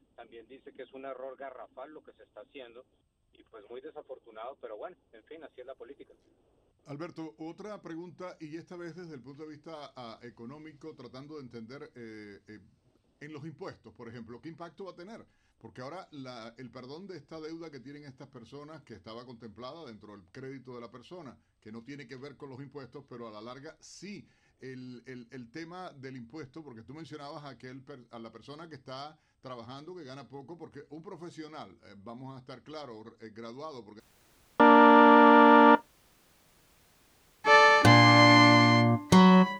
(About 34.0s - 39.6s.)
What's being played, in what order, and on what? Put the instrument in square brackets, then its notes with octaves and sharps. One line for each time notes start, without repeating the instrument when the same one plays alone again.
[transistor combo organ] A#3 D4
[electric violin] A4 D5
[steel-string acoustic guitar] A#2 [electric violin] D4 C6
[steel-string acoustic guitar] F#3 [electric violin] B5